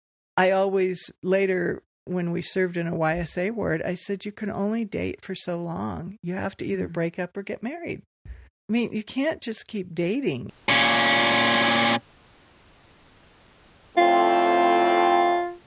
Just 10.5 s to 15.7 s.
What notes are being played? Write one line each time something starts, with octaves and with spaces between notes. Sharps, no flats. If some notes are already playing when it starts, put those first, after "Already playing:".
A#2 C#4
F2 A2 C4 F4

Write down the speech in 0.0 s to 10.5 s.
I always later when we served in a YSA ward, I said you can only date for so long. You have to either break up or get married. I mean, you can't just keep dating.